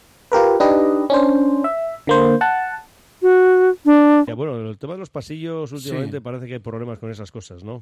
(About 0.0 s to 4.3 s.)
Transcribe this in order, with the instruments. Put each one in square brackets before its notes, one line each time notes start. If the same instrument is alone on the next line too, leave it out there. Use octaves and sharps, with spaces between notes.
[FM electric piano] F4 G4 A#4 B4
D4 D#4 G4 B4 D#5
C#4 D4 C5
E5
D3 A#3 C5
F#5 A5
[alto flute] F#4
D4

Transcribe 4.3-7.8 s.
ya, bueno, el tema de los pasillos últimamente Sí. parece que hay problemas con esas cosas, ¿no?